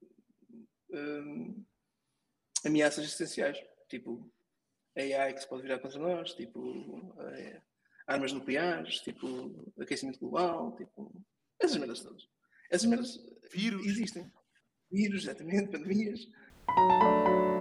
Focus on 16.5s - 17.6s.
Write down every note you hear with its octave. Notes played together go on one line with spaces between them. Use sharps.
B5
F#3 A#5
A5
A3 D4 B5
F#3 B5